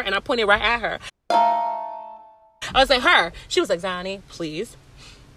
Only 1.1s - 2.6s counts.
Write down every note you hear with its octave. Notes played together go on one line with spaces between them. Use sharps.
A3 D#4 F5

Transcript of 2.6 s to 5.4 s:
I was like, her. She was like, Zani, please.